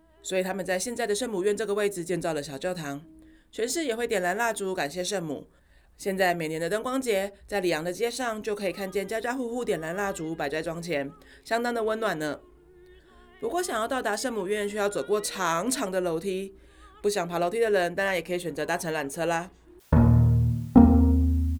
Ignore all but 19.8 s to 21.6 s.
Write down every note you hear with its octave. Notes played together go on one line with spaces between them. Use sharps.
D#2 A#2
D#2 A#3 C4